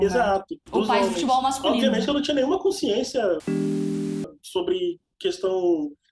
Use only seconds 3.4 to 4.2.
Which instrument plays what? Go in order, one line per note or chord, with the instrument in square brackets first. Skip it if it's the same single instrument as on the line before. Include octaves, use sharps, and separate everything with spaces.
[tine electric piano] E3 G#3 B3 D4 G4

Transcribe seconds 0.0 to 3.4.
Né? Exato. O país homens. do futebol masculino. Obviamente que eu não tinha nenhuma consciência